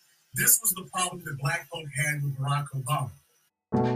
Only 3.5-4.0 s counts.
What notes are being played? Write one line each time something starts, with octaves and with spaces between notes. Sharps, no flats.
B2 A3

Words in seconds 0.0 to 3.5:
This was the problem that black folk had with Barack Obama.